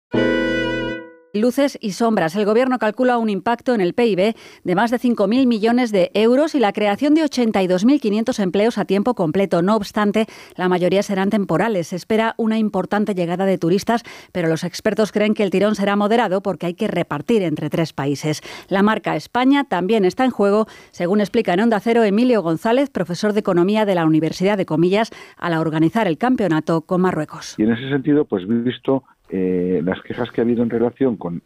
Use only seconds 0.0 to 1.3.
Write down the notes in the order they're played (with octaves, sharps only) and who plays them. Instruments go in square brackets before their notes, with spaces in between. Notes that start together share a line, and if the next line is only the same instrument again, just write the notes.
[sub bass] E1 [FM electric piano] B2 G#3 A3 [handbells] E4 C5 [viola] B4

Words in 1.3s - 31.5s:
luces y sombras. El Gobierno calcula un impacto en el PIB de más de 5.000 millones de euros y la creación de 82.500 empleos a tiempo completo. No obstante, la mayoría serán temporales. Se espera una importante llegada de turistas, pero los expertos creen que el tirón será moderado porque hay que repartir entre tres países. La marca España también está en juego, según explica en Onda Cero Emilio González, profesor de Economía de la Universidad de Comillas al organizar el campeonato con Marruecos. Y en ese sentido, pues visto eh, las quejas que ha habido en relación con